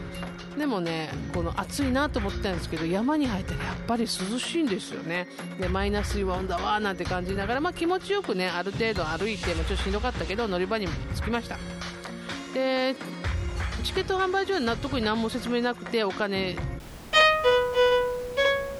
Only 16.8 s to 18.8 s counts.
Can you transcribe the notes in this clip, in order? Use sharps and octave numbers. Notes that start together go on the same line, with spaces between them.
D#5
B4
B4
C#5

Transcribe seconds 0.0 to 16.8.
でもねこの暑いなと思ってたんですけど山に入ったらやっぱり涼しいんですよね。でマイナスイオンだわーなんて感じながら、まあ、気持ちよくねある程度歩いてもちょっとしんどかったけど乗り場に着きました。でチケット販売所は特に何も説明なくてお金